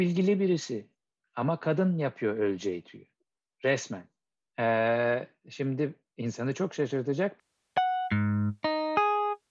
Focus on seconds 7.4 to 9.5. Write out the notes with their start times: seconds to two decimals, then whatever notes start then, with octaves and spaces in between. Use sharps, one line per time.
7.77 F#5
8.11 G#2
8.64 D#4
8.97 G#4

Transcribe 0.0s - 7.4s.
bilgili birisi. Ama kadın yapıyor Ölceytu'yu. Resmen. Ee, şimdi insanı çok şaşırtacak